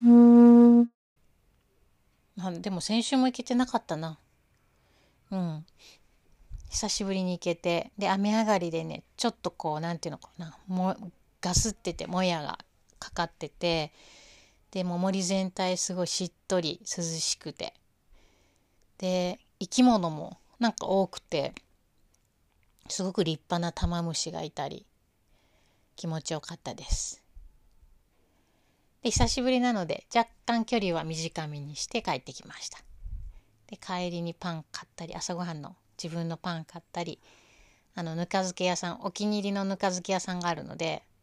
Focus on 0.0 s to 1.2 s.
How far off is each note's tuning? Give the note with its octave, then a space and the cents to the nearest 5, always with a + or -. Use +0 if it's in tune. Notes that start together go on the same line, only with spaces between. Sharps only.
A#3 +35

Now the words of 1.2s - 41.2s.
まあ、でも先週も行けてなかったな。うん。久しぶりに行けて、で、雨上がりでね、ちょっとこう、なんていうのかな、も、ガスってて、もやがかかってて、で、も森全体すごいしっとり涼しくて、で、生き物もなんか多くて、すごく立派な玉虫がいたり、気持ちよかったです。で、久しぶりなので若干距離は短めにして帰ってきました。で、帰りにパン買ったり、朝ごはんの自分のパン買ったり、あの、ぬか漬け屋さん、お気に入りのぬか漬け屋さんがあるので、